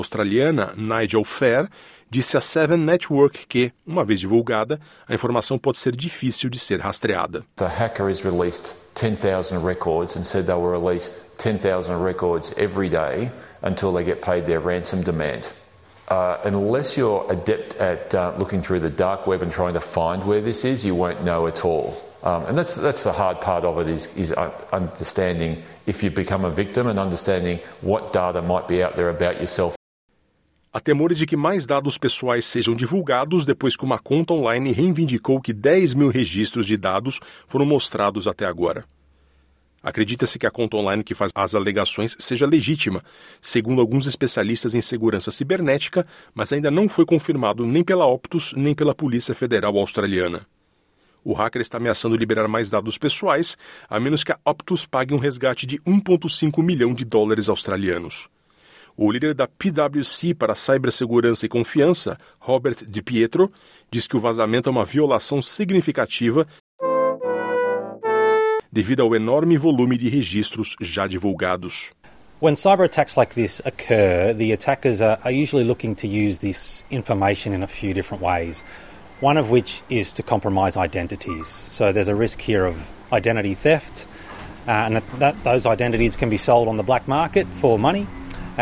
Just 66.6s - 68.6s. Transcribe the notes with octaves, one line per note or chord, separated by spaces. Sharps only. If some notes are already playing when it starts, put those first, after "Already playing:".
A2 E3 A3 C4 C5
B1 A2 F#3 B4
A1 A2 G3
E2 B2 A3 A4